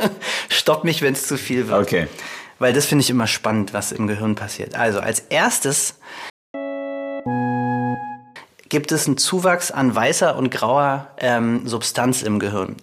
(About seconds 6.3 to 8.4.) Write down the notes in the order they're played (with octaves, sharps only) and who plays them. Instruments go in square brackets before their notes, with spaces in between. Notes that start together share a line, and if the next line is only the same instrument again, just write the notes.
[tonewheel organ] C#4 E5
[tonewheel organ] B2 B3 [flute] G#5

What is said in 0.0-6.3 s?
Stopp mich, wenn es zu viel wird. Okay. Weil das finde ich immer spannend, was im Gehirn passiert. Also als erstes